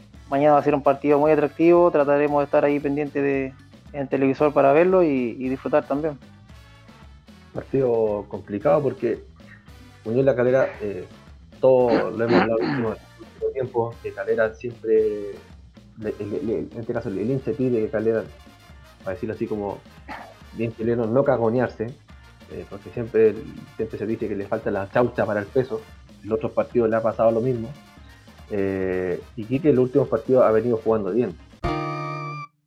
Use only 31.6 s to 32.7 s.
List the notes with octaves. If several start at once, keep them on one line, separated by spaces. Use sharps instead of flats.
D3 D#3 F3 D#4 F4 D6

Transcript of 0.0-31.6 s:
mañana va a ser un partido muy atractivo, trataremos de estar ahí pendiente de, en el televisor para verlo y, disfrutar también. Partido complicado porque Unión La Calera, eh, todo lo hemos hablado en el último tiempo, que Calera siempre, en este caso el hincha pide que Calera, para decirlo así como bien chileno, no cagonearse, eh, porque siempre, siempre se dice que le falta la chaucha para el peso, en otros partidos le ha pasado lo mismo, eh, y Quique en los últimos partidos ha venido jugando bien,